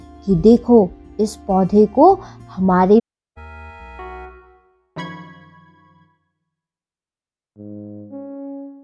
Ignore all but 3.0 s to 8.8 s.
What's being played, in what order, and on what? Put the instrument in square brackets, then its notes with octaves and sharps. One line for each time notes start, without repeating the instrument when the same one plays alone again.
[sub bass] D#2 [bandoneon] A#4 E5 G#5
[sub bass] B1
[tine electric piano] F#4
[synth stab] F#2 D#3 F3 B5 C#6 G#6
[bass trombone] G#2
C#4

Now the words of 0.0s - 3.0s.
कि देखो, इस पौधे को हमारे